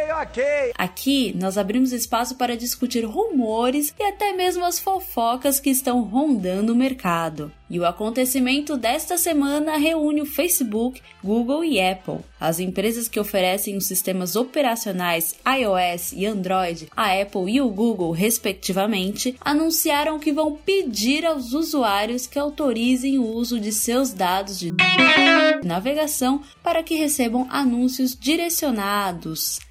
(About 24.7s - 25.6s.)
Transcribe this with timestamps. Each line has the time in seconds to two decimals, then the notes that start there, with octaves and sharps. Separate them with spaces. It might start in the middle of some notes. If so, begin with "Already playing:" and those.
Already playing: E3 F#3
24.80 F#4
24.98 C4 E4
25.08 D#4
25.17 C#4 F#4
25.26 E4
25.36 D#4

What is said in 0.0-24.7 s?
ok. Aqui nós abrimos espaço para discutir rumores e até mesmo as fofocas que estão rondando o mercado. E o acontecimento desta semana reúne o Facebook, Google e Apple. As empresas que oferecem os sistemas operacionais iOS e Android, a Apple e o Google, respectivamente, anunciaram que vão pedir aos usuários que autorizem o uso de seus dados de